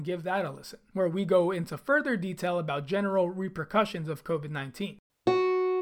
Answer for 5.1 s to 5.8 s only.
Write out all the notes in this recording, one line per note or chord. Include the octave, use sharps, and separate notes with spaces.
F#4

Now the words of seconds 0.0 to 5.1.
give that a listen, where we go into further detail about general repercussions of COVID 19.